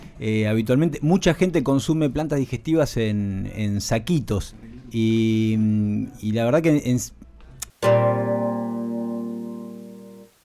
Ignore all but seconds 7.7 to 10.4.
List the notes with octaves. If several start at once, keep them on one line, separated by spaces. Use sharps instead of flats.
A#2 G3 C4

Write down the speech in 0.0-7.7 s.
eh, habitualmente mucha gente consume plantas digestivas en, en saquitos y, la verdad que